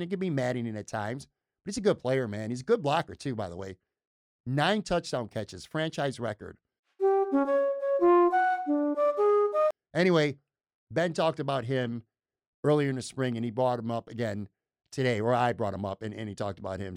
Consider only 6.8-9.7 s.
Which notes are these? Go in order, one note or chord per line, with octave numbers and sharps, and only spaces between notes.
G4
C#4
C#5
C#5
F4
F#5
D4
D5
G#4
D#5